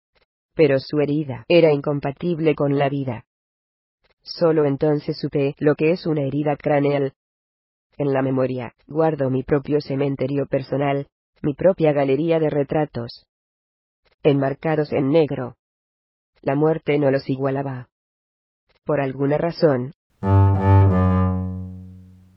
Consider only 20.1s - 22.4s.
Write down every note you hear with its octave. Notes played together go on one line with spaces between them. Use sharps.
G2
G2
F#2